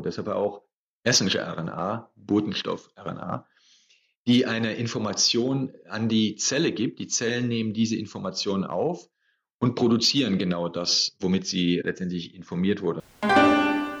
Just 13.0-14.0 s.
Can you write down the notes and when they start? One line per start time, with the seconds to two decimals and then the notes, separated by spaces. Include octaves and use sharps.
13.23 G#3
13.29 G4
13.36 D4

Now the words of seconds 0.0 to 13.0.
Deshalb auch Messenger-RNA, Botenstoff-RNA die eine Information an die Zelle gibt. Die Zellen nehmen diese Information auf und produzieren genau das, womit sie letztendlich informiert wurde.